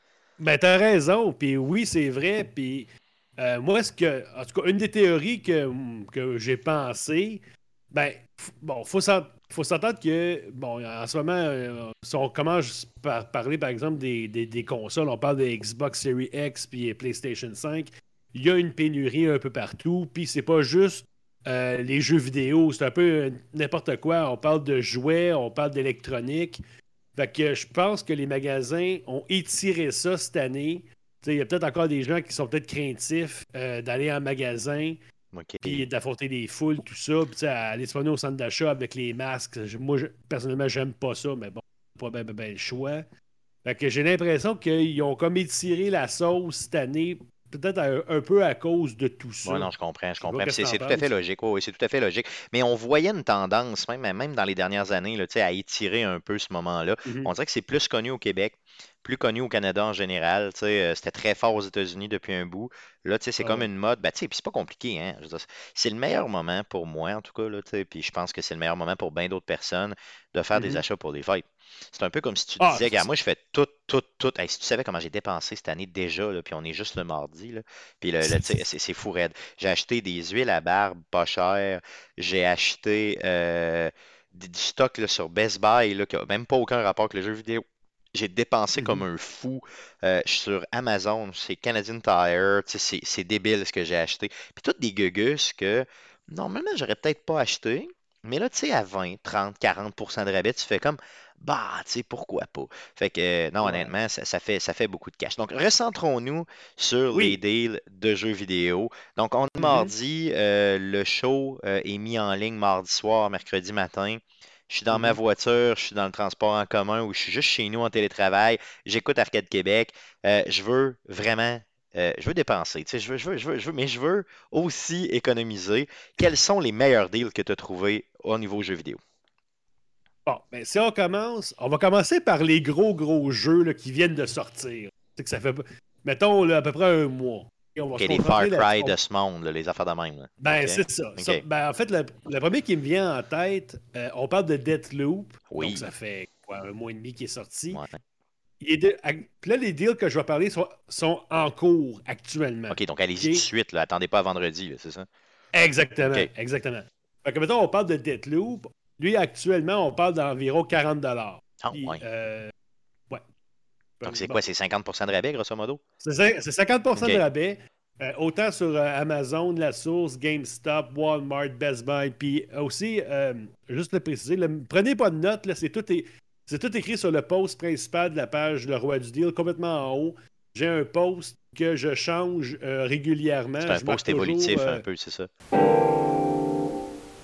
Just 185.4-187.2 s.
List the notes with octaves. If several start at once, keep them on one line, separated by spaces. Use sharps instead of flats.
D3 E3 G3 A#3 C4 G4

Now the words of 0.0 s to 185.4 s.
Ben, t'as raison. Puis oui, c'est vrai. Puis euh, moi, ce que, en tout cas, une des théories que, que j'ai pensé, ben, bon, faut faut s'entendre que, bon, en ce moment, euh, si on commence par parler, par exemple, des, des, consoles, on parle des Xbox Series X puis PlayStation 5, il y a une pénurie un peu partout, puis c'est pas juste euh, les jeux vidéo, c'est un peu n'importe quoi. On parle de jouets, on parle d'électronique. Fait que je pense que les magasins ont étiré ça cette année. Il y a peut-être encore des gens qui sont peut-être craintifs euh, d'aller en magasin, puis d'affronter des foules, tout ça, puis aller se au centre d'achat avec les masques. Moi, personnellement, j'aime pas ça, mais bon, pas bien ben, le choix. Fait que j'ai l'impression qu'ils ont comme étiré la sauce cette année peut-être un, peu à cause de tout ça. Oui, non, je comprends, je comprends. C'est tout à fait logique. oui, c'est tout à fait logique. Mais on voyait une tendance, même, même dans les dernières années, là, à étirer un peu ce moment-là. Mm-hmm. On dirait que c'est plus connu au Québec, plus connu au Canada en général. Euh, c'était très fort aux États-Unis depuis un bout. Là, c'est comme une mode. Ben, puis c'est pas compliqué. Hein? C'est le meilleur moment pour moi, en tout cas. Là, puis je pense que c'est le meilleur moment pour bien d'autres personnes de faire des mm-hmm. achats pour des fêtes. C'est un peu comme si tu ah, disais, regarde, moi, je fais tout, tout, tout. si tu savais comment j'ai dépensé cette année déjà, là, puis on est juste le mardi, là, puis le, c'est fou raide. J'ai acheté des huiles à barbe pas chères. J'ai acheté euh, du stock là, sur Best Buy là, qui n'a même pas aucun rapport avec le jeu vidéo. J'ai dépensé comme mm-hmm. un fou euh, sur Amazon, c'est Canadian Tire, c'est débile ce que j'ai acheté. Puis toutes des gugus que normalement j'aurais peut-être pas acheté, mais là, tu sais, à 20, 30, 40% de rabais, tu fais comme, bah, tu sais, pourquoi pas? Fait que, non, honnêtement, ça, fait, ça fait beaucoup de cash. Donc, recentrons-nous sur les deals de jeux vidéo. Donc, on est mm-hmm. mardi, euh, le show euh, est mis en ligne mardi soir, mercredi matin. Je suis dans ma mm-hmm. voiture, je suis dans le transport en commun ou je suis juste chez nous en télétravail. J'écoute Arcade Québec. Euh, je veux vraiment euh, je veux dépenser, je veux, je, veux, je, veux, je veux, mais je veux aussi économiser. Quels sont les meilleurs deals que tu as trouvés au niveau jeux vidéo? Bon, ben si on commence, on va commencer par les gros, gros jeux là, qui viennent de sortir. Que ça fait, mettons, à peu près un mois. Va les Far Cry de ce monde, les affaires de même. Ben, c'est ça. Ben, en fait, le, premier qui me vient en tête, euh, on parle de Deathloop. Oui. Donc, ça fait quoi, un mois et demi qui est sorti. Ouais là, les deals que je vais parler sont, en cours actuellement. OK, donc allez-y tout de suite. Là. Attendez pas vendredi, c'est ça? Exactement. Exactement. Fait que, mettons, on parle de Deathloop. Lui, actuellement, on parle d'environ 40 Ah, ouais. Euh. Donc, c'est quoi? C'est 50% de rabais, grosso modo? C'est 50% de rabais. Euh, autant sur euh, Amazon, La Source, GameStop, Walmart, Best Buy, puis aussi, juste le préciser, prenez pas de notes, là, c'est tout, tout écrit sur le post principal de la page Le Roi du Deal, complètement en haut. J'ai un post que je change euh, régulièrement. C'est un post évolutif un euh, peu, c'est ça?